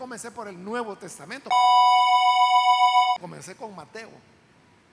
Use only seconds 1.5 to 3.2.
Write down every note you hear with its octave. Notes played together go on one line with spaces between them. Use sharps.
F#5 B5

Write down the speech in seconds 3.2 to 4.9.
comencé con Mateo.